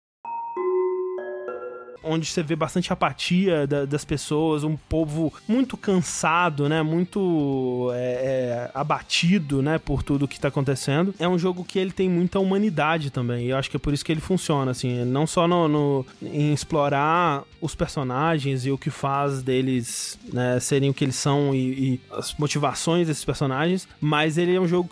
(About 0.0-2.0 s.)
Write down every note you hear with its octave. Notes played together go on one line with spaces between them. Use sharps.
A#5
F#4
D5
B4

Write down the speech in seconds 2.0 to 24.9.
Onde você vê bastante apatia da, das pessoas, um povo muito cansado, né? Muito é, é, abatido, né? Por tudo que tá acontecendo. É um jogo que ele tem muita humanidade também. E eu acho que é por isso que ele funciona, assim. Não só no, no em explorar os personagens e o que faz deles né, serem o que eles são e, e, as motivações desses personagens, mas ele é um jogo